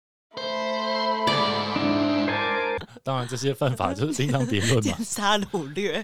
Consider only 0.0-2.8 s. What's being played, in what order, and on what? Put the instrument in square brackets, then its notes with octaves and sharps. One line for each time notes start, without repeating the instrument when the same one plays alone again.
[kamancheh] A3 B5 [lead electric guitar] C5
[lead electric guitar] G#2 [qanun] D5
[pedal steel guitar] D4 E4
[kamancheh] A#4 D6 [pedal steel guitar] C5 G#5 A5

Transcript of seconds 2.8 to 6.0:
当然这些犯法就是另当别论嘛奸。杀掳掠。